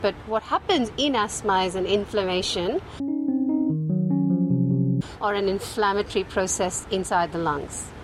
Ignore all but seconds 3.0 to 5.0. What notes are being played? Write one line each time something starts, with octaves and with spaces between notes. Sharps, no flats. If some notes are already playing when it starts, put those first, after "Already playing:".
Already playing: C#4
D#4
C4
D#4
D#3
F#3
C#4
F3
C3
C3